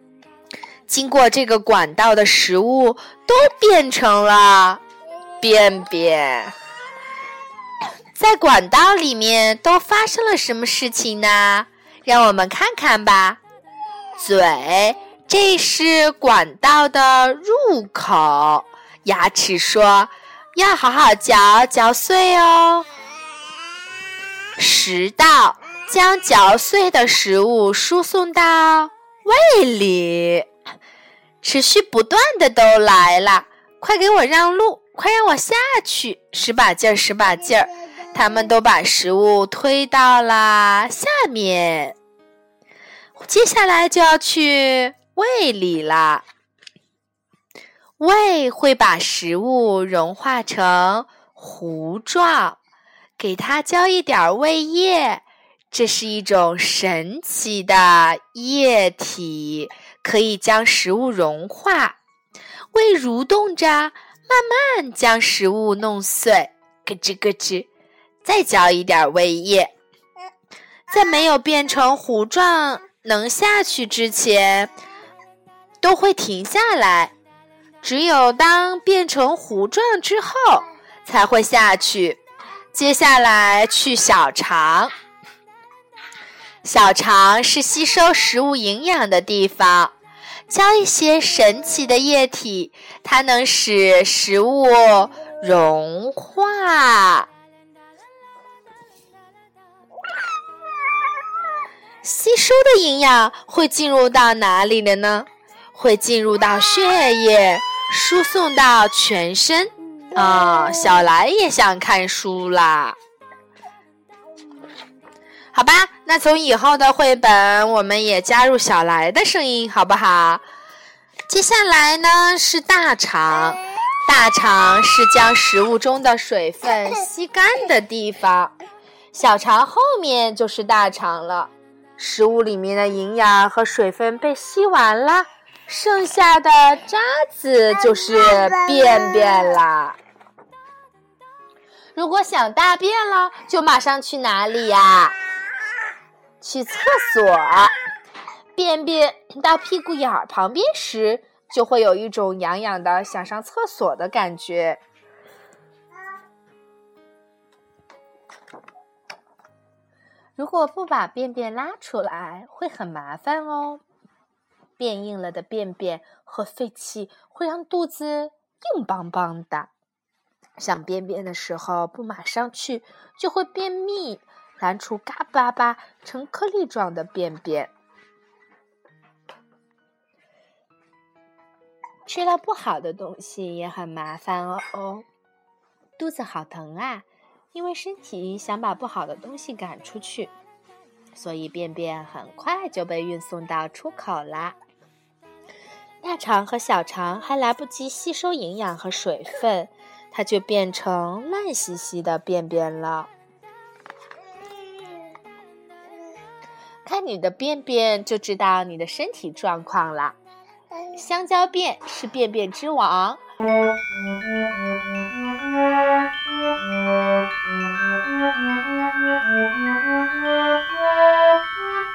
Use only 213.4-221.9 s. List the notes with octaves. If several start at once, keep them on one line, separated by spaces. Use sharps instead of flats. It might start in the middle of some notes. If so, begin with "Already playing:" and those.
Already playing: A3
C#7
F#6
D7
G3 F#6
F#7
A3 A6
F#7
G3 C#6
D7
G3 F#6
E7
B3 F#6
F#7
C#4 F#6
D7
D6
C#7
A6
G7
D4 E6
E7
G3 F#6
D7
C#6
C#7
D6
A6
F#3 E6
E7
G3 G6
E7
C#4 A6
G7
B3 D6
C#7
C#4 C#6
C#7
C#4 G6
F#7
A3 G6
D7
B3 C#6
B6
C#4 C#6
G6
D4 A6
G7
F#6
F#7
E4 C#6
A6
A6
G7
E6
C#7
G4 E6
C#7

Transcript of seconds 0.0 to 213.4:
经过这个管道的食物都变成了便便。在管道里面都发生了什么事情呢？让我们看看吧。嘴，这是管道的入口。牙齿说：“要好好嚼，嚼碎哦。”食道将嚼碎的食物输送到胃里，持续不断的都来了，快给我让路，快让我下去，使把劲儿，使把劲儿，他们都把食物推到了下面，接下来就要去胃里了，胃会把食物融化成糊状。给它浇一点胃液，这是一种神奇的液体，可以将食物融化。胃蠕动着，慢慢将食物弄碎，咯吱咯吱。再浇一点胃液，在没有变成糊状能下去之前，都会停下来。只有当变成糊状之后，才会下去。接下来去小肠，小肠是吸收食物营养的地方。浇一些神奇的液体，它能使食物融化。吸收的营养会进入到哪里了呢？会进入到血液，输送到全身。啊，小来也想看书啦。好吧，那从以后的绘本，我们也加入小来的声音，好不好？接下来呢是大肠，大肠是将食物中的水分吸干的地方，小肠后面就是大肠了。食物里面的营养和水分被吸完了，剩下的渣子就是便便啦。如果想大便了，就马上去哪里呀？去厕所。便便到屁股眼儿旁边时，就会有一种痒痒的想上厕所的感觉。如果不把便便拉出来，会很麻烦哦。变硬了的便便和废气会让肚子硬邦邦的。想便便的时候不马上去，就会便秘，难出嘎巴巴成颗粒状的便便。吃了不好的东西也很麻烦哦哦，肚子好疼啊！因为身体想把不好的东西赶出去，所以便便很快就被运送到出口啦。大肠和小肠还来不及吸收营养和水分。它就变成烂兮兮的便便了。看你的便便就知道你的身体状况了。香蕉便是便便之王，